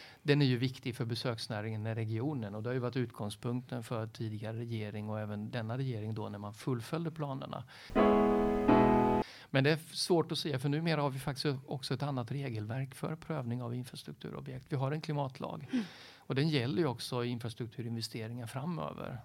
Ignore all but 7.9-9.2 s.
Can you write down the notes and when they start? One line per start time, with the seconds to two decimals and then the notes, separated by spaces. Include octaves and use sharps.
7.96 G#3 B3 E4 G#4 C#5
8.68 B2 G#3 B3 E4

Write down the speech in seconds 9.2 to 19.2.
Men det är svårt att säga för numera har vi faktiskt också ett annat regelverk för prövning av infrastrukturobjekt. Vi har en klimatlag mm. och den gäller ju också infrastrukturinvesteringar framöver.